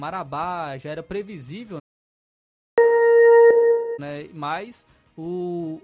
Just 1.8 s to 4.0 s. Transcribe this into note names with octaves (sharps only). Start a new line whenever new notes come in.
A#4